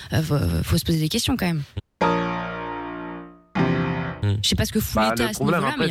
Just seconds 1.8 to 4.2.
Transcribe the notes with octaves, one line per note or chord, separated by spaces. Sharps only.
A#1 A#4 C#5 A5 D#6
A#1 E2 C3